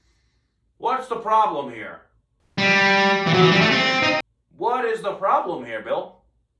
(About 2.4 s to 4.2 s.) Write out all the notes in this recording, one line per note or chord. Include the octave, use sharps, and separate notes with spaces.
G3
E3
F#3
E3
G3
A3
C4
D#4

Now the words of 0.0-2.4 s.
what's the problem here?